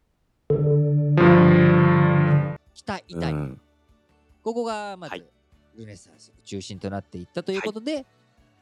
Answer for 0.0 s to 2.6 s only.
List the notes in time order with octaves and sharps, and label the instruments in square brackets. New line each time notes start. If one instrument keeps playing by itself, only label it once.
[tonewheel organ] D3
[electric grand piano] G2 F3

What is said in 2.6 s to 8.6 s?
北イタリア、うん。ここがまず、はい。ルネサンスの中心となっていったということで、